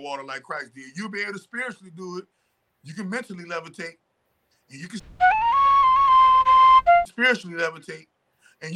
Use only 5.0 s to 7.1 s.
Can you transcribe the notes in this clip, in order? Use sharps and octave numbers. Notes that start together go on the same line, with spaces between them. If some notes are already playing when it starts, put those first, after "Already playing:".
F#5
A5
A#5
C#6
C6
C#6
C6
C6
F5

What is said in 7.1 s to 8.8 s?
spiritually levitate, and